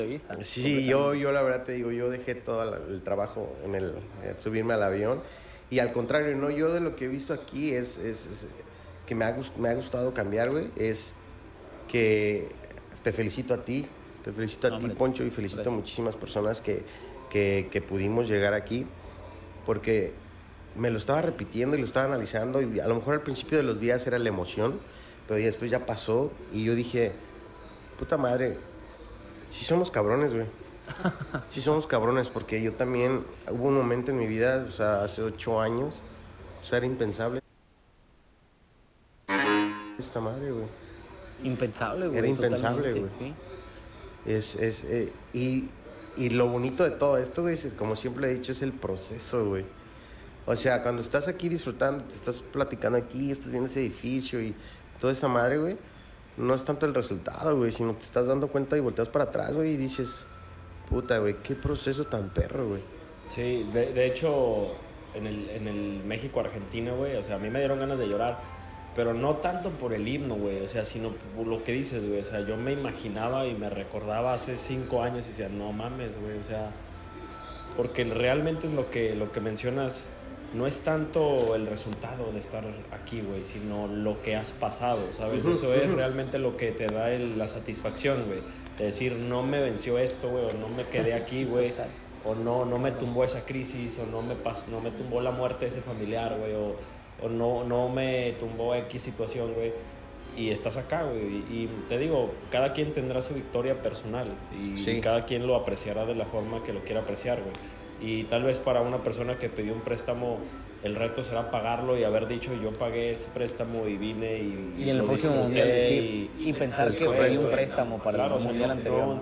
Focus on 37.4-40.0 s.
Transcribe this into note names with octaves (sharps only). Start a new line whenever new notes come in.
G2
C#3
G#2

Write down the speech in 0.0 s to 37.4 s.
de vista. Sí, yo, yo la verdad te digo, yo dejé todo el trabajo en el eh, subirme al avión y al contrario, no, yo de lo que he visto aquí es, es- es que me ha, me ha gustado cambiar, güey, es que te felicito a ti, te felicito a No, ti, hombre, Poncho, y felicito a muchísimas personas que, que, que pudimos llegar aquí, porque me lo estaba repitiendo y lo estaba analizando y a lo mejor al principio de los días era la emoción, pero después ya pasó y yo dije, puta madre, sí somos cabrones, güey. Sí somos cabrones, porque yo también, hubo un momento en mi vida, o sea, hace ocho años, o sea, era impensable